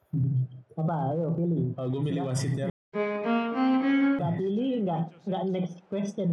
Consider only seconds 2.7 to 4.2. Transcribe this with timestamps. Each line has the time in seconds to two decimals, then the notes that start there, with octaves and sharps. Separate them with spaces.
2.94 G#3
3.24 A#3
3.54 C4
3.83 C#4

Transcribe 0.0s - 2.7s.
Apa? Ayo pilih. Oh, gue milih wasitnya.